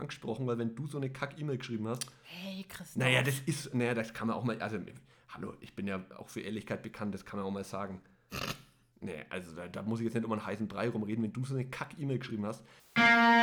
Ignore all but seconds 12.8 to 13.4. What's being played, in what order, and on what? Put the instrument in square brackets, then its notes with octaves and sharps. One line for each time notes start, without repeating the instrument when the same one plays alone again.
[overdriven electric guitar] A#3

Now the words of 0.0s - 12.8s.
angesprochen, weil wenn du so eine Kack-E-Mail geschrieben hast, Hey, Christoph. naja, das ist, naja, das kann man auch mal, also, hallo, ich bin ja auch für Ehrlichkeit bekannt, das kann man auch mal sagen. Nee, also da, da muss ich jetzt nicht um einen heißen Brei rumreden. Wenn du so eine Kack-E-Mail geschrieben hast,